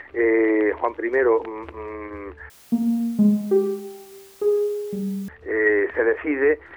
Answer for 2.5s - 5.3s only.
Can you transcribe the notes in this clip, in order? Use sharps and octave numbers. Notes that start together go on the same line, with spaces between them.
A#3
G#3
G4
G#4
G3